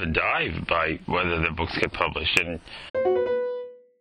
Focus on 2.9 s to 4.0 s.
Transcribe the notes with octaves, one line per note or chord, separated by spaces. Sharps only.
C5
F#4
B4
B4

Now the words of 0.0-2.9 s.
and die by whether their books get published, and,